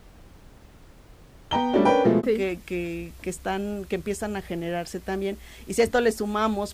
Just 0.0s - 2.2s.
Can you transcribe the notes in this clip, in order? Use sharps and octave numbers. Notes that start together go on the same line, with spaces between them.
B3 G5 A#5 G7
G3 A3 C#4 D4 F#4
C#4 D4 A#4 B4 G5
B2 F3 G#3 A3